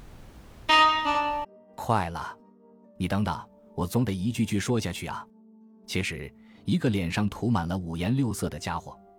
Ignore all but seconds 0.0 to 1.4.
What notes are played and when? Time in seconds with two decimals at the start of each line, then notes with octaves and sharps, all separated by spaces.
0.69 D#4
1.05 D4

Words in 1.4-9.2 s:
快了，你等等，我总得一句句说下去啊。其实，一个脸上涂满了五颜六色的家伙，